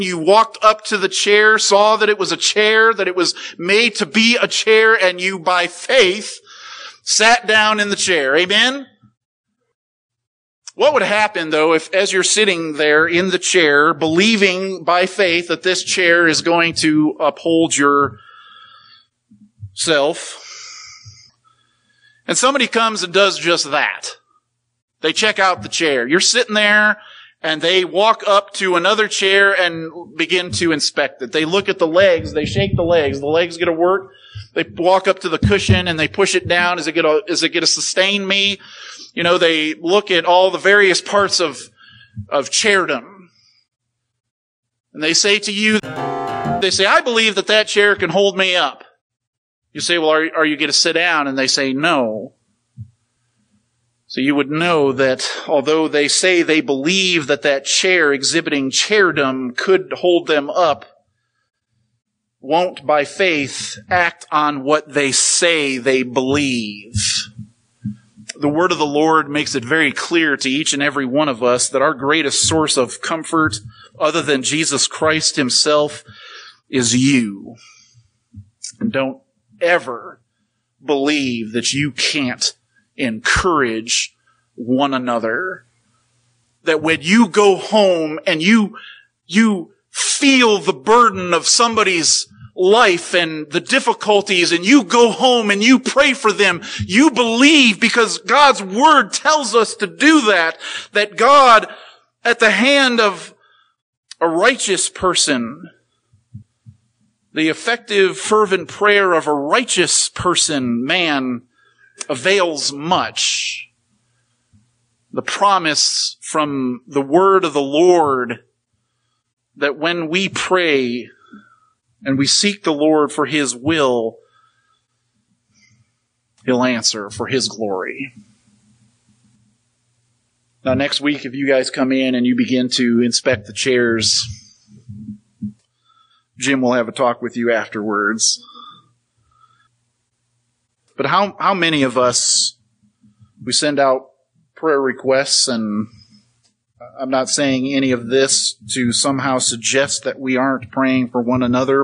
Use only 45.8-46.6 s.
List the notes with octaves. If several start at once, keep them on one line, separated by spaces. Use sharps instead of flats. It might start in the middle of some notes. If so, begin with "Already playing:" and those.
C3 D#3
C#3 B3 F4 G4 A4
E2 A2
F#1 E2 F5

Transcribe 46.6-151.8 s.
they say, I believe that that chair can hold me up. You say, well, are, are you going to sit down? And they say, no. So you would know that although they say they believe that that chair exhibiting chairdom could hold them up, won't by faith act on what they say they believe. The word of the Lord makes it very clear to each and every one of us that our greatest source of comfort, other than Jesus Christ himself, is you. And don't ever believe that you can't encourage one another. That when you go home and you, you feel the burden of somebody's life and the difficulties and you go home and you pray for them, you believe because God's word tells us to do that, that God at the hand of a righteous person, the effective fervent prayer of a righteous person, man, avails much. The promise from the word of the Lord that when we pray and we seek the Lord for His will, He'll answer for His glory. Now, next week, if you guys come in and you begin to inspect the chairs, Jim will have a talk with you afterwards. But how, how many of us, we send out prayer requests and uh, I'm not saying any of this to somehow suggest that we aren't praying for one another,